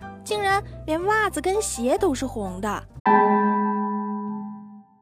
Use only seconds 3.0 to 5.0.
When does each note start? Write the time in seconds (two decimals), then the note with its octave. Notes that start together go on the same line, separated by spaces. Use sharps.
3.06 G#3 G5 A5 B5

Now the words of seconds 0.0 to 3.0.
竟然连袜子跟鞋都是红的。